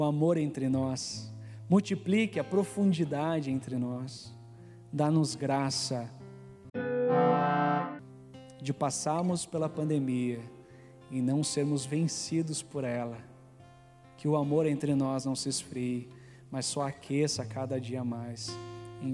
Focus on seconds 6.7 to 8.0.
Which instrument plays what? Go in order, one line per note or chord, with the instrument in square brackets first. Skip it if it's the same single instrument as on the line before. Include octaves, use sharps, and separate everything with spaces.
[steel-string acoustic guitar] C#3 B3
[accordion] D3 F3 C4
[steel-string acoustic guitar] D4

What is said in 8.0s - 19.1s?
de passarmos pela pandemia e não sermos vencidos por ela que o amor entre nós não se esfrie, mas só aqueça cada dia mais. Em